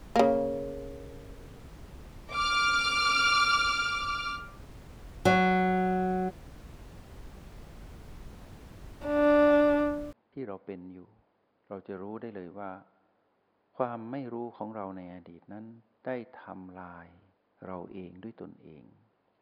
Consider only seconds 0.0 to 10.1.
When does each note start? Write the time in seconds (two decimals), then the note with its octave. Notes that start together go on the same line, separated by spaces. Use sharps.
0.16 C#3 A#3
2.33 D6 F6
5.25 F#3
9.07 D4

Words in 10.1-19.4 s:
ที่เราเป็นอยู่เราจะรู้ได้เลยว่าความไม่รู้ของเราในอดีตนั้นได้ทำลายเราเองด้วยตนเอง